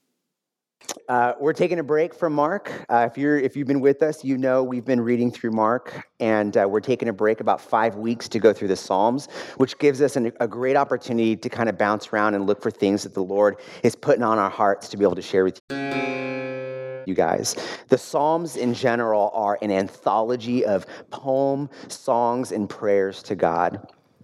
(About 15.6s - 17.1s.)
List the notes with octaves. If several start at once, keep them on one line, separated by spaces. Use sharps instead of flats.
C#3
C3